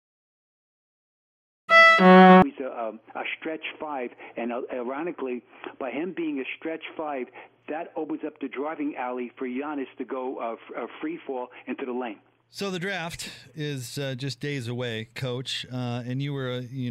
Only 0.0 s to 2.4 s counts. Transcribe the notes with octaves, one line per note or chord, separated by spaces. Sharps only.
E5
F#3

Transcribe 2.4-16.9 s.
he's a, a, a stretch five. And uh, ironically, by him being a stretch five, that opens up the driving alley for Giannis to go uh, f- uh, free fall into the lane. So the draft is uh, just days away, Coach, uh, and you were, a, you